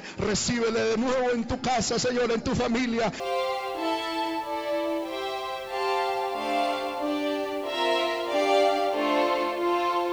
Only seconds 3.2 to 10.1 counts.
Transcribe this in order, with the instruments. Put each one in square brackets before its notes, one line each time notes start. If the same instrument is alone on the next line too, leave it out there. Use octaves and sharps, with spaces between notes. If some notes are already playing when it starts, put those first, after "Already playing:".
Already playing: [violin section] G4 C5 F5
E4 A4 E5 A5
E4 A4 D5
G4 C5 E5 G5
G4 C5 F5 A5
A3 D4 G4 C5 F5
D4 G4 D5
C4 F4 A#4 E5
D4 G4 D5 F5
A3 D4 F4 A4 C5
F4 A4 C5